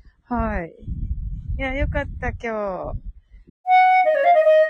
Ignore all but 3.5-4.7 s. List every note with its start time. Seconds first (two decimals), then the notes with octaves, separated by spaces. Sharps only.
3.66 F#5
4.05 D#5
4.15 C#5
4.24 F5
4.34 D#5
4.44 D#5